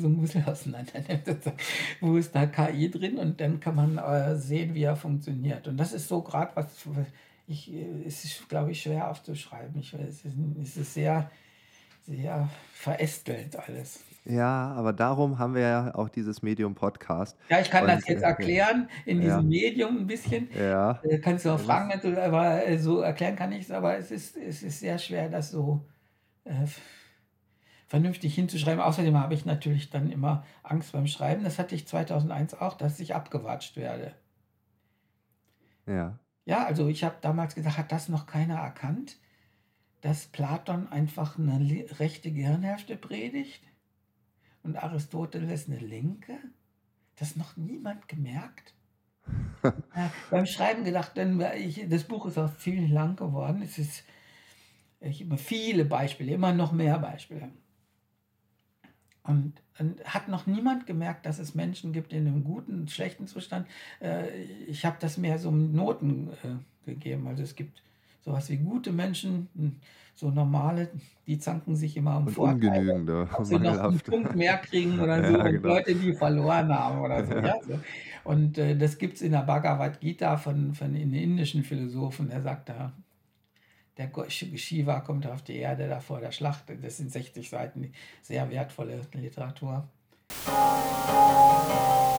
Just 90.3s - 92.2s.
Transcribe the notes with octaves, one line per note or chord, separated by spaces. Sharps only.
F2 C#3 G#3 C4
A#3
C4
A#3
F2 C#3 G#3 C4
C#3 C#4
D#3 D#4
C3 G3 C4
C4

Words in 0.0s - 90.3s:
so ein bisschen auseinander nimmt. Wo ist da KI drin? Und dann kann man äh, sehen, wie er funktioniert. Und das ist so gerade was, ich, äh, es ist, glaube ich, schwer aufzuschreiben. Ich, es, ist, es ist sehr, sehr verästelt alles. Ja, aber darum haben wir ja auch dieses Medium-Podcast. Ja, ich kann Und, das jetzt äh, erklären in diesem ja. Medium ein bisschen. Ja. Kannst du auch fragen, aber äh, so erklären kann ich es, aber es ist, es ist sehr schwer, das so äh, vernünftig hinzuschreiben. Außerdem habe ich natürlich dann immer Angst beim Schreiben. Das hatte ich 2001 auch, dass ich abgewatscht werde. Ja. Ja, also ich habe damals gesagt, hat das noch keiner erkannt, dass Platon einfach eine rechte Gehirnhälfte predigt und Aristoteles eine linke? Das noch niemand gemerkt? ja, beim Schreiben gedacht, denn ich, das Buch ist auch ziemlich lang geworden. Es ist ich immer viele Beispiele, immer noch mehr Beispiele. Und, und, hat noch niemand gemerkt, dass es Menschen gibt in einem guten und schlechten Zustand. Äh, ich habe das mehr so Noten äh, gegeben. Also es gibt sowas wie gute Menschen, hm, so normale, die zanken sich immer um und Vorteile, ungenügende, ob sie noch einen Punkt mehr kriegen oder so, ja, und genau. Leute, die verloren haben oder so. Ja, so. Und äh, das gibt es in der Bhagavad Gita von, von den indischen Philosophen, der sagt da, der Shiva kommt auf die Erde da vor der Schlacht. Das sind 60 Seiten, sehr wertvolle Literatur.